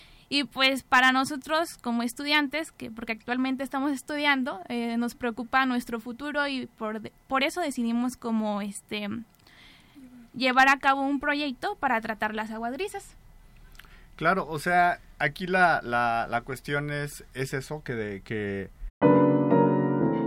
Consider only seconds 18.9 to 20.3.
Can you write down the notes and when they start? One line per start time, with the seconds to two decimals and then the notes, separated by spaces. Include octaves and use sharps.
19.02 C#3 F#3 A#3 D4 B4 B5
19.51 C#3 F#3 A#3 D4 A#4 A#5
20.00 E3 A3 C4